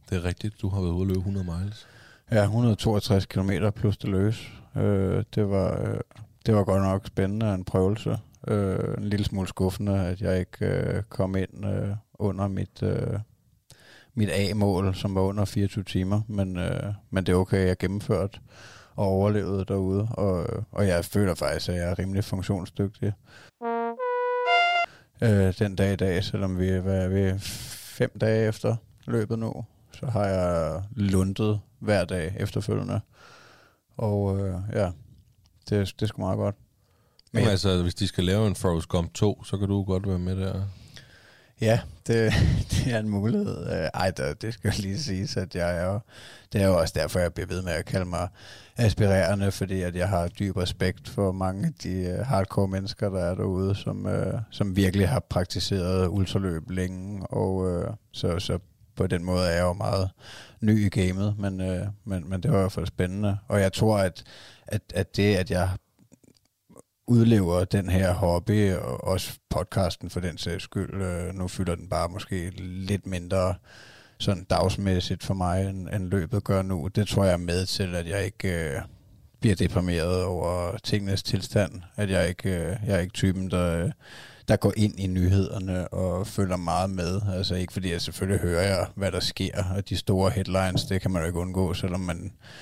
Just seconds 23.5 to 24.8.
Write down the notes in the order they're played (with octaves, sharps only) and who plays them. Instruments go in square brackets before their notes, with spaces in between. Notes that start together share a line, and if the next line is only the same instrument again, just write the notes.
[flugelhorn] A#3
B4
[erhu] F5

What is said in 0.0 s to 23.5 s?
Det er rigtigt, du har været ude at løbe 100 miles. Ja, 162 km plus det løs. Øh, det, var, øh, det var godt nok spændende en prøvelse. Øh, en lille smule skuffende, at jeg ikke øh, kom ind øh, under mit, øh, mit A-mål, som var under 24 timer. Men, øh, men det er okay, jeg gennemførte og overlevede derude. Og, øh, og jeg føler faktisk, at jeg er rimelig funktionsdygtig